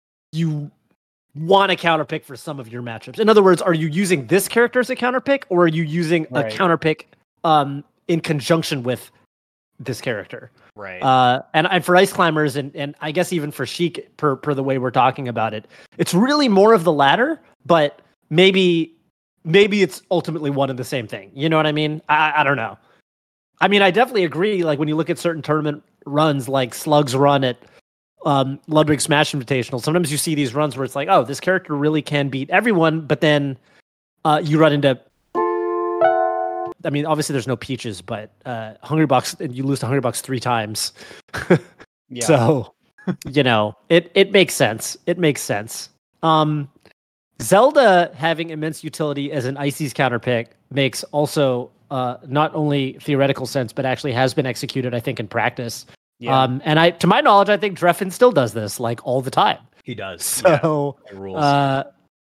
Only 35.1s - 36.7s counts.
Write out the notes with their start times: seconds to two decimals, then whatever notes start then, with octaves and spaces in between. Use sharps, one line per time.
35.35 F4 A4
36.01 E5 F#5